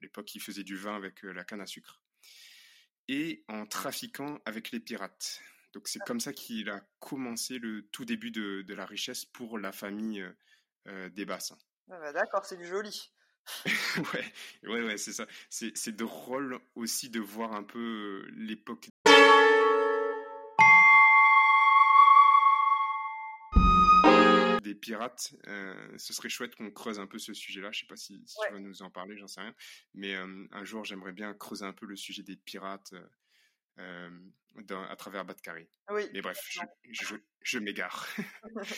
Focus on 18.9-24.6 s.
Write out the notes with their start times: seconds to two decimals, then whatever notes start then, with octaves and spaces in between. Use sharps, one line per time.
19.06 C#4 A4 A#4
20.59 A5 C#6 C7
23.56 F#3 D#6
24.04 A#3 D#4 G4 G#4 C5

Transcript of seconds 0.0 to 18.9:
l'époque, il faisait du vin avec la canne à sucre. Et en trafiquant avec les pirates. Donc c'est comme ça qu'il a commencé le tout début de, la richesse pour la famille euh, euh, des Bassins. Ah bah d'accord, c'est du joli. ouais, ouais, ouais, c'est ça. C'est drôle aussi de voir un peu euh, l'époque